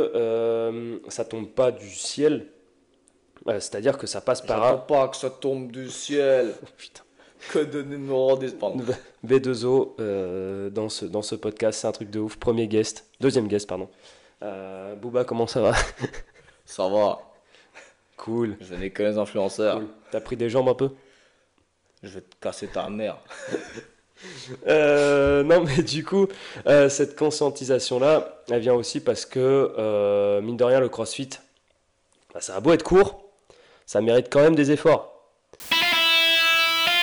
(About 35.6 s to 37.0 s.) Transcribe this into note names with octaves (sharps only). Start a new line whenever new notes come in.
E4
F4
E4
F4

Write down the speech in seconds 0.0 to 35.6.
euh, ça tombe pas du ciel. Euh, C'est-à-dire que ça passe par un. pas que ça tombe du ciel. Putain. Que de numéro des pardon. B2O euh, dans, ce, dans ce podcast, c'est un truc de ouf. Premier guest, deuxième guest, pardon. Booba, comment ça va? Ça va. Cool. Je n'ai que les influenceurs. Cool. T'as pris des jambes un peu? Je vais te casser ta mère. Euh, non, mais du coup, euh, cette conscientisation-là, elle vient aussi parce que, euh, mine de rien, le crossfit, bah, ça a beau être court, ça mérite quand même des efforts.